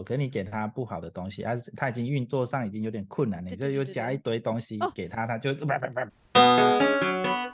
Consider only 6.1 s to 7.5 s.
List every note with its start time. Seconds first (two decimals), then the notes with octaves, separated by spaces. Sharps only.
6.35 B2 B3
6.58 G#3
6.80 C#4
7.01 F#3
7.24 B3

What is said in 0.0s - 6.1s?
可是你给它不好的东西，啊，它已经运作上已经有点困难了，你这又加一堆东西哦。给它，它就